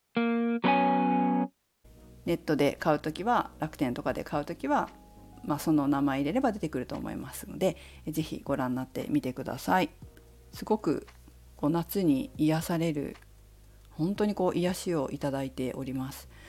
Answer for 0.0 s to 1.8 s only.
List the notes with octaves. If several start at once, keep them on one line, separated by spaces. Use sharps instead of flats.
A#3
F#3 B3 C#4 B4 C#5 G#5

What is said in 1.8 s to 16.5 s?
ネットで買う時は楽天とかで買う時はまあ、その名前入れれば出てくると思いますので是非ご覧になってみてください。すごくこう夏に癒される本当にこう癒しをいただいております。